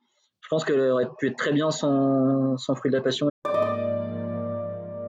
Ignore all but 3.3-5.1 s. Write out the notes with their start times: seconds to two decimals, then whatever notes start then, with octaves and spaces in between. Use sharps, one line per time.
3.45 G#2 F3 A#3 D5
3.54 D#5
3.62 D5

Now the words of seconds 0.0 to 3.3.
Euh, je pense qu'elle aurait pu être très bien sans, sans fruit de la passion